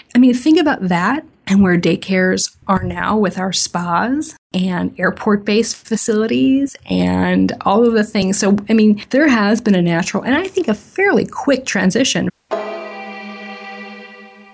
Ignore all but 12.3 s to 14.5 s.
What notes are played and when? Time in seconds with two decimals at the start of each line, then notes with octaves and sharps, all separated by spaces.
12.51 G#3 F4 G4 G#4 B4 E5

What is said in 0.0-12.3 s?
I mean, think about that and where daycares are now with our spas and airport based facilities and all of the things. So, I mean, there has been a natural and I think a fairly quick transition